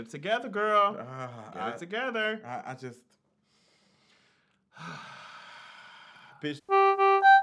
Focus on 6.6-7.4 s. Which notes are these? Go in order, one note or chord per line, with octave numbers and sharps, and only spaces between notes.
G4
G4
G5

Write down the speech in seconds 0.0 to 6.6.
it together, girl. Ah, Get I, it together. I, I just, bitch,